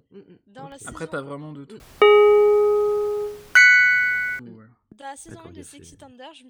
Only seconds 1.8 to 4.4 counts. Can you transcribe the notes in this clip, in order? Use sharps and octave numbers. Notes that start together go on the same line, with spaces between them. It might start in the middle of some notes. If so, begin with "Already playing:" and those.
G#4
F#6 B6 C#7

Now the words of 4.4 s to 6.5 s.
Mm, mm. ouais. Dans la saison D'accord, 1 de il y a Six fait- Feet Under, je me